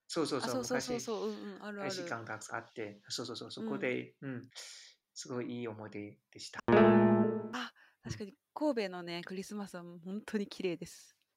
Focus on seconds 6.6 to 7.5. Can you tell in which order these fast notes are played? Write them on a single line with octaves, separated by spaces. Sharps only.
A#2 G#3 A3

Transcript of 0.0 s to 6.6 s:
そうそうあ、そう、そうそう。んうん。あるある。館たくさんあって、そうそうそう、そこで、うん、すごいいい思い出でした。